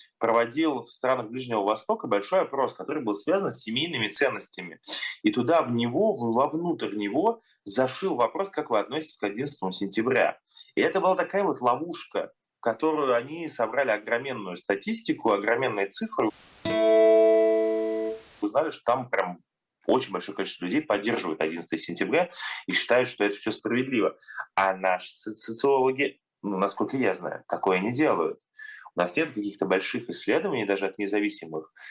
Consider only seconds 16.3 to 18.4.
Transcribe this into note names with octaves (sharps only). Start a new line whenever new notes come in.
A3 E4